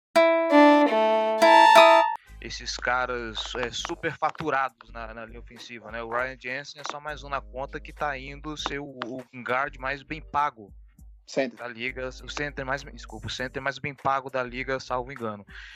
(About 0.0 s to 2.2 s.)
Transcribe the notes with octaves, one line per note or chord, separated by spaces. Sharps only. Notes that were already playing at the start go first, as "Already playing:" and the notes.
E4
D4
A3
E4 A5 A#5
E4 D#6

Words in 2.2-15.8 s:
esses caras é, super faturados na, na linha ofensiva, né? O Ryan Jensen é só mais um na conta que tá indo ser o, o guard mais bem pago Center. da liga, o center mais, desculpa, o center mais bem pago da liga, salvo engano.